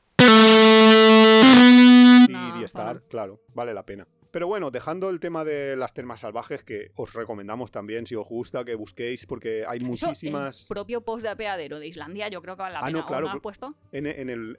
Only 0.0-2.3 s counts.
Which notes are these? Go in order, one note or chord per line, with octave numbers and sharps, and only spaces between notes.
B3
A3
C4
B3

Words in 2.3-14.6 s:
ir y estar, claro, vale la pena. Pero bueno, dejando el tema de las termas salvajes, que os recomendamos también, si os gusta, que busquéis, porque hay muchísimas. El propio post de apeadero de Islandia, yo creo que vale la ah, pena. No, claro. ¿no puesto? En, el,